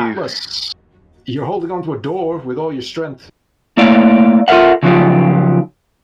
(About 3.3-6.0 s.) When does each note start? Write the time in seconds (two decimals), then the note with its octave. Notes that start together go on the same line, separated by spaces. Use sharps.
3.77 A3 A#3 E4 C#5 D5 F5
4.48 F4 A4 A#4 E5 F#5
4.83 C#3 F3 F#3 D#4 F4 G4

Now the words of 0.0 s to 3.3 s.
Atlas, ah, you're holding onto a door with all your strength.